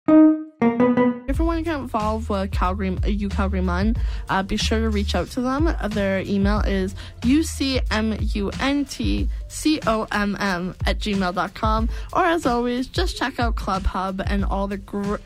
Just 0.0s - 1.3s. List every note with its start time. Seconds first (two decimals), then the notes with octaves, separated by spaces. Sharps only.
0.08 D#4
0.62 A#3
0.80 B3
0.97 B3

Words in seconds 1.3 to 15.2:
ever want to get involved with Calgary, U Calgary Mun, uh, be sure to reach out to them. Their email is ucmuntcomm at gmail.com. Or as always, just check out Club Hub and all the gr-